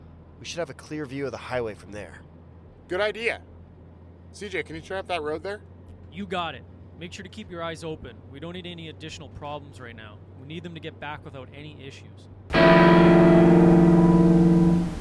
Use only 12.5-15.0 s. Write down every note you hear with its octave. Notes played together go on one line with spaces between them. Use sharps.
D#3 F3 A3 A#3 C#4 E4